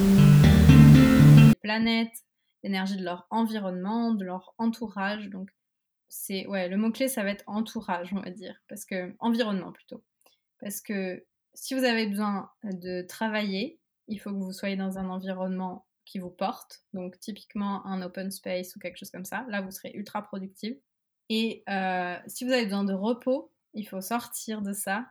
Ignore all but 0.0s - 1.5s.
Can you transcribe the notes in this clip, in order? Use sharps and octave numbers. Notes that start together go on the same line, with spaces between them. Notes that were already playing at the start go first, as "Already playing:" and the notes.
Already playing: G3
D3
D#2 G3 A#3
D3 A3 C4
D2 A3 C4
D3
A3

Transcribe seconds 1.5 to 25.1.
planètes, l'énergie de leur environnement, de leur entourage. C'est ouais, le mot clé ça va être entourage, on va dire, parce que environnement plutôt. Parce que si vous avez besoin de travailler, il faut que vous soyez dans un environnement qui vous porte, donc typiquement un open space ou quelque chose comme ça. Là, vous serez ultra productif. Et euh, si vous avez besoin de repos, il faut sortir de ça,